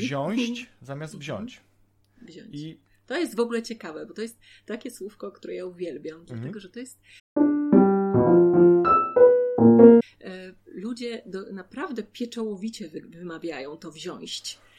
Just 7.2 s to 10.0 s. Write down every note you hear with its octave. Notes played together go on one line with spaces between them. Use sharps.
D4
G3
B2
F3
F3
E6
B4
A#2
A#3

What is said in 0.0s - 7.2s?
wziąć zamiast wziąć. Wziąć. I to jest w ogóle ciekawe, bo to jest takie słówko, które ja uwielbiam, mhm. dlatego że to jest.